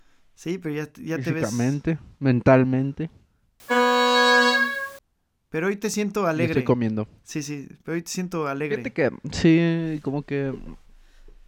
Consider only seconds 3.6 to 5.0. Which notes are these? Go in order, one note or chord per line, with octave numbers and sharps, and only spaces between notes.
B3 C#5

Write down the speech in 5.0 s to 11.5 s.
Pero hoy te siento alegre. Estoy comiendo. Sí, sí, pero hoy te siento alegre. Fíjate que, sí, como que